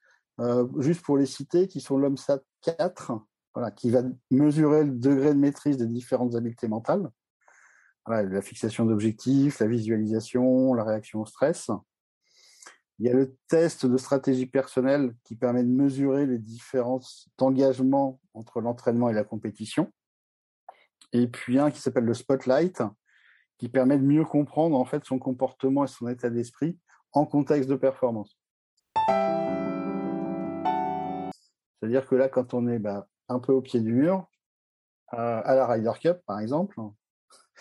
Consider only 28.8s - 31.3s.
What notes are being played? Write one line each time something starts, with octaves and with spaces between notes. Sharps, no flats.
A5
G3 E5 G5
E3
F#2
F#2
G3
E3
F#2
F#2
G3 F#5 A5
E3
F#2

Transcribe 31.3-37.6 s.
C'est-à-dire que là, quand on est bah, un peu au pied du mur, euh, à la Ryder Cup par exemple,